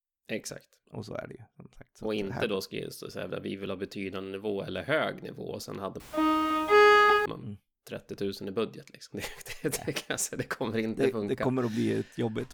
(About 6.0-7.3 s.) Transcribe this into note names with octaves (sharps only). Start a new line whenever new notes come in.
D#4
G#4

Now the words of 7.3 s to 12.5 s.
man mm. 30 000 i budget liksom. Det, det, det, säga, det kommer inte det, funka. Det kommer att bli jobbigt.